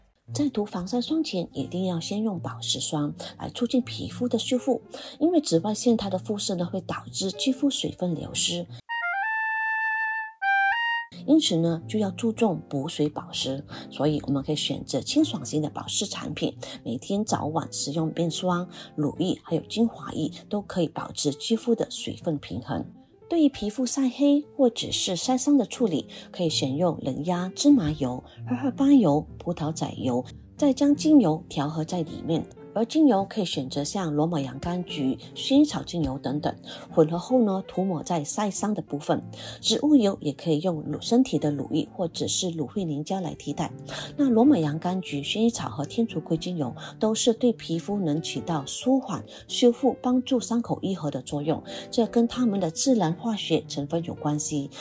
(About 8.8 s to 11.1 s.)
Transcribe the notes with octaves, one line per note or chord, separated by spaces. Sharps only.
A#5
F5
G5
A5
G5
A#5